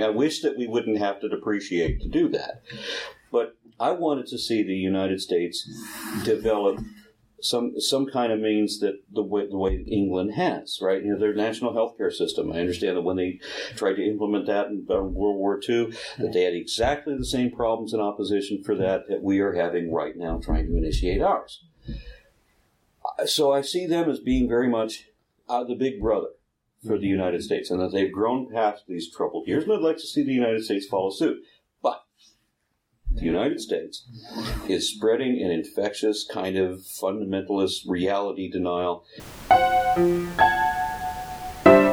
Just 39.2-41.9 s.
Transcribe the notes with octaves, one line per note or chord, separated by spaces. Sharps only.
C5 F#5
F3
F#5 A5 G#6
G3 D4 C5 E5